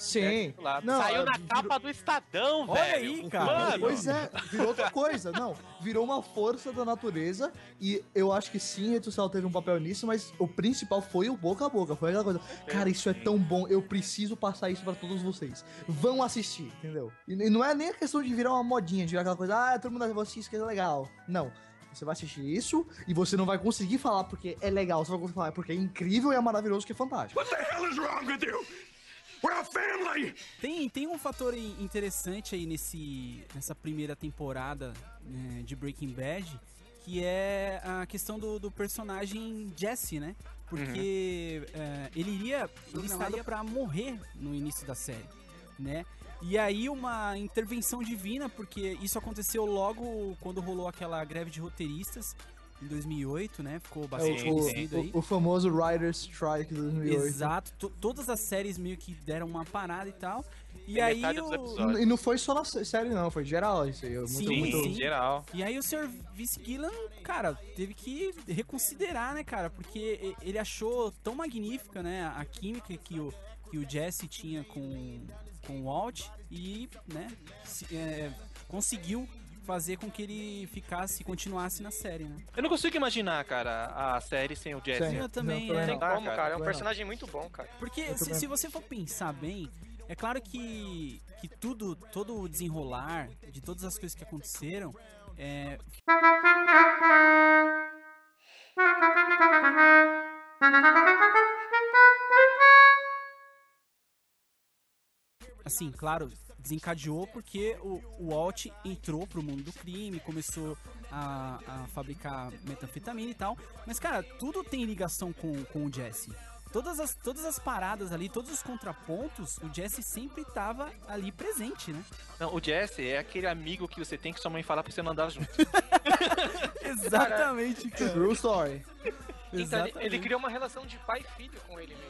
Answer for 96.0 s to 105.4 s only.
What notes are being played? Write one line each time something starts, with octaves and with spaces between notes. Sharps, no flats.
E4
E4
F4
F4
D#4
E4
E4
D#4
F#4
F4
E4
F4
F4
E4
D#4
C#4
D#4
C#4
C#4
D#4
E4
F#4
G#4
A4
A#4
B4
B4
C5
C#5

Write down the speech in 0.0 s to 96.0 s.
Sim. Bad lado. Não, Saiu é, na virou- capa do Estadão, Olha velho. aí, cara. Mano, Pois é, virou outra coisa. Não, virou uma força da natureza e eu acho que sim, a rede social teve um papel nisso, mas o principal foi o boca a boca. Foi aquela coisa, cara, isso é tão bom, eu preciso passar isso pra todos vocês. Vão assistir, entendeu? E, e não é nem a questão de virar uma modinha, de virar aquela coisa, ah, todo mundo vai assistir isso que é legal. Não. Você vai assistir isso e você não vai conseguir falar porque é legal, você vai conseguir falar porque é incrível e é maravilhoso, que é fantástico. Tem, tem um fator in- interessante aí nesse, nessa primeira temporada né, de Breaking Bad, que é a questão do, do personagem Jesse, né? Porque é, ele iria listado pra morrer no início da série. Né? E aí uma intervenção divina, porque isso aconteceu logo quando rolou aquela greve de roteiristas em 2008, né? Ficou É bastante o, conhecido aí. o, o famoso Writer's Strike de 2008. Exato, to- todas as séries meio que deram uma parada e tal. E Tem aí o... E não foi só na sé- série, não, foi geral isso aí. Muito, Sim, muito... sim. geral. E aí o Sr. Vince Gillan, cara, teve que reconsiderar, né, cara? Porque ele achou tão magnífica, né, a química que o, que o Jesse tinha com, com o Walt e, né, se- é, conseguiu fazer com que ele ficasse, continuasse na série, né? Eu não consigo imaginar, cara, a série sem o Jesse. Sim. Eu também, Não, é. Tem como, cara. É um personagem muito bom, cara. Porque se, se você for pensar bem, é claro que, que tudo, todo o desenrolar de todas as coisas que aconteceram, é,